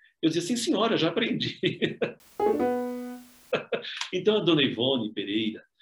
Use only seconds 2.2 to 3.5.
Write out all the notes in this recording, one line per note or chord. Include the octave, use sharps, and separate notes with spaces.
G#4
A3
D4
B3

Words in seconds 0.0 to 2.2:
Eu dizia, sim, senhora, já aprendi.